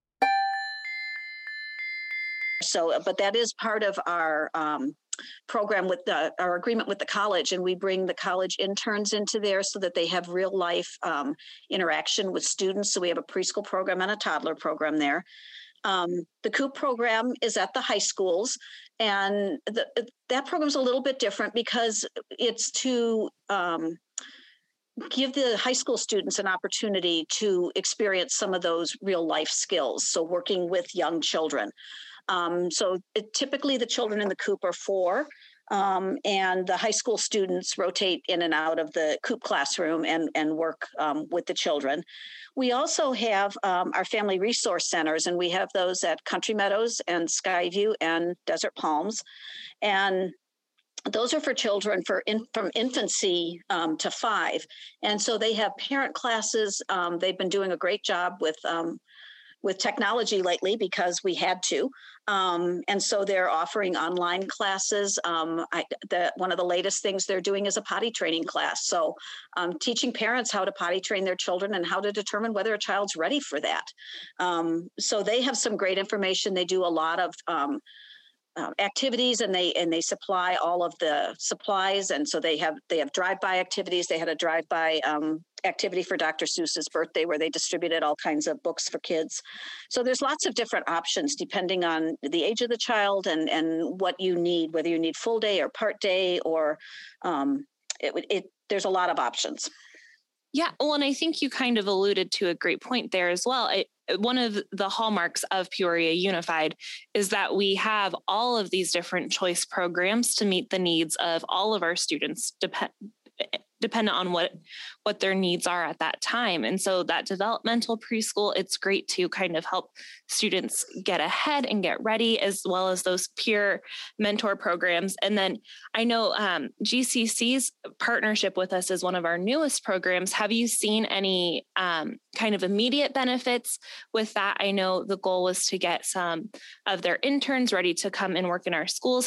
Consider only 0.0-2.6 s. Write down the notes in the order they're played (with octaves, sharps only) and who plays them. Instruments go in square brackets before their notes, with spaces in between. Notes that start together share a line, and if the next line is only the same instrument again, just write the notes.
[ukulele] G5 [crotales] A6
[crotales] A6
C7
A6
A6
C7
C7
C7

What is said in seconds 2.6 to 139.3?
So, but that is part of our um, program with the, our agreement with the college, and we bring the college interns into there so that they have real life um, interaction with students. So we have a preschool program and a toddler program there. Um, the COOP program is at the high schools, and the, that program is a little bit different because it's to um, give the high school students an opportunity to experience some of those real life skills. So, working with young children. Um, so, it, typically, the children in the COOP are four. Um, and the high school students rotate in and out of the COOP classroom and, and work um, with the children. We also have um, our family resource centers, and we have those at Country Meadows and Skyview and Desert Palms. And those are for children for in, from infancy um, to five, and so they have parent classes. Um, they've been doing a great job with um, with technology lately because we had to. Um, and so they're offering online classes. Um, I, the, one of the latest things they're doing is a potty training class. So um, teaching parents how to potty train their children and how to determine whether a child's ready for that. Um, so they have some great information. They do a lot of um, activities and they and they supply all of the supplies and so they have they have drive-by activities. They had a drive-by um, activity for dr seuss's birthday where they distributed all kinds of books for kids. So there's lots of different options depending on the age of the child and and what you need whether you need full day or part day or um, it, it there's a lot of options. Yeah well and i think you kind of alluded to a great point there as well. I, one of the hallmarks of Peoria Unified is that we have all of these different choice programs to meet the needs of all of our students, dependent on what what their needs are at that time. And so that developmental preschool it's great to kind of help students get ahead and get ready as well as those peer mentor programs. And then i know um, gcc's partnership with us is one of our newest programs. Have you seen any um, kind of immediate benefits with that? I know the goal was to get some of their interns ready to come and work in our schools.